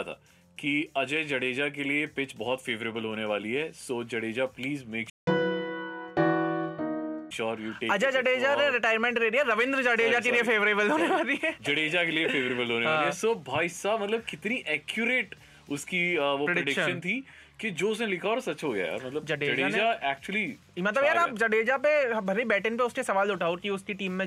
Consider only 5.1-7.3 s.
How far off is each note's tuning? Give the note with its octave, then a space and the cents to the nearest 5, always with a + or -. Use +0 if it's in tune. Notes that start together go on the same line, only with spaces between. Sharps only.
F#3 -20 E4 +0 B4 -5
E3 -10 F#4 +0 D5 +0
A#3 +15 D#4 +0